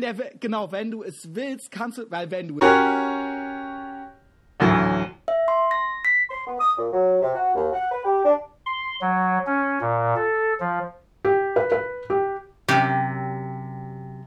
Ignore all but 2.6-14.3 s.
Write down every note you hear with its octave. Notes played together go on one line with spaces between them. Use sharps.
C#4 F#4 G4 A#4 C#5
A1 D2 E3 F#3
E5
C6
A#6
B6
C6
B3
D#6
A#2
F#3
C3
F#4
D#2
F#5
B4
G4
D4
C6
F#3
C#4
A#2
A4
F3
G4
B4
B4
G4
F#2 C3 G4